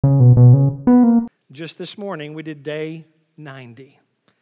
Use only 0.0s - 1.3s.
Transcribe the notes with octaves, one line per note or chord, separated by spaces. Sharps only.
C#3
B2
B2
C#3
B3
A#3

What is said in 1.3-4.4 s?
just this morning we did day 90.